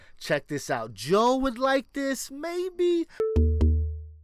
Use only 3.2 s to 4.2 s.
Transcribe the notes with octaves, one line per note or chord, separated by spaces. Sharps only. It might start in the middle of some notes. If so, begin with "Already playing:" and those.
Already playing: A4
D#2
D#2